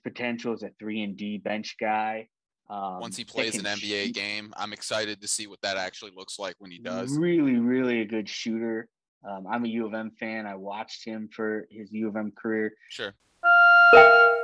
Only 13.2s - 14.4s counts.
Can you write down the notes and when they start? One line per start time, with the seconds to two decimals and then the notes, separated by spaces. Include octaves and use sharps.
13.45 F5
13.93 A#4 E5 G5